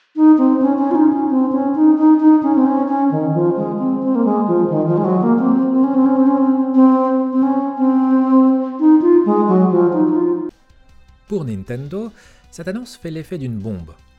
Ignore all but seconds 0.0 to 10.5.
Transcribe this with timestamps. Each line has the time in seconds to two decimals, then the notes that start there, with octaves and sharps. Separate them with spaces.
0.16 D#4
0.38 C4
0.62 C#4
0.78 C#4
0.91 F4
0.95 D#4
1.13 C#4
1.30 C4
1.52 C#4
1.75 D#4
1.98 D#4
2.20 D#4
2.43 C#4
2.55 C4
2.66 C#4
2.88 C#4
3.11 D#3
3.34 F3
3.56 G#3
3.79 C4
4.02 C4
4.15 A#3
4.25 G#3
4.48 F3
4.70 D#3
4.87 F3
4.97 G#3
5.05 F#3
5.21 A#3
5.39 C4
5.73 C4
5.84 C#4
5.94 C4
6.06 C#4
6.16 C4
6.27 C#4
6.38 C4
6.75 C4
7.33 C4
7.43 C#4
7.77 C4
8.80 D#4
9.02 F4
9.25 G#3
9.48 F#3
9.71 F3
9.93 D#4
10.08 D#4
10.16 F4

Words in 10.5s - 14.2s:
Pour Nintendo, cette annonce fait l'effet d'une bombe,